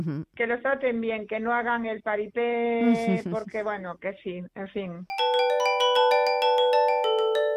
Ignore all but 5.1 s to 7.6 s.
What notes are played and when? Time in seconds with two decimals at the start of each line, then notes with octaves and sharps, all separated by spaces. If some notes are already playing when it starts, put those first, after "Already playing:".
Already playing: G5
5.18 B4 A5
5.34 B4
5.39 G5
5.50 D5
5.60 B5
5.66 G5
5.80 B4 B5
5.95 B4 A5
6.11 D5 G5
6.27 G5
6.42 B4 A5
6.58 B4
6.73 D5 A5
6.88 G5
7.04 A4
7.19 A4
7.35 D5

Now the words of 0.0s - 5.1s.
Que los traten bien, que no hagan el paripé, porque bueno, que sí, en fin,